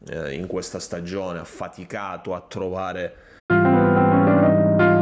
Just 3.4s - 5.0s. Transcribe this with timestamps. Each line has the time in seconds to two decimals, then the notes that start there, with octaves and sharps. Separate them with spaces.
3.50 G#2 E3 G3 F4
3.65 C4
3.73 B3
3.96 C4
4.12 C#4
4.27 D4
4.43 D#4
4.79 F4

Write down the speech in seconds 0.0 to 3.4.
in questa stagione, ha faticato a trovare